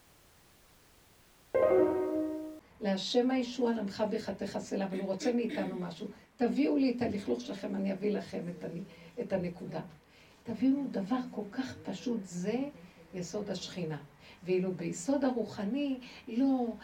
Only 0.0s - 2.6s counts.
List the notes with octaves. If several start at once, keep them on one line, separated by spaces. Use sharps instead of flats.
C5
D#5
F#4
D#4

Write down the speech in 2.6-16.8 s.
להשם הישועה למך בחתך הסלע, אבל הוא רוצה מאיתנו משהו. תביאו לי את הלכלוך שלכם, אני אביא לכם את, אני, את הנקודה. תביאו דבר כל כך פשוט, זה יסוד השכינה. ואילו ביסוד הרוחני, לא,